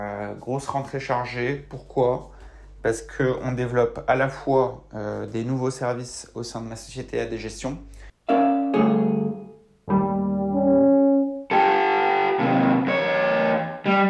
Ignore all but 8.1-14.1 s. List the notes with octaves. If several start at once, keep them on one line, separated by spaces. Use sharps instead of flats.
C#4 A#4 D5 E5 F5
D2 G2 A3 G#4 C#5
A1 D#2 G3
C#4
G4 A4
D#2 C3
E2 C#5
G3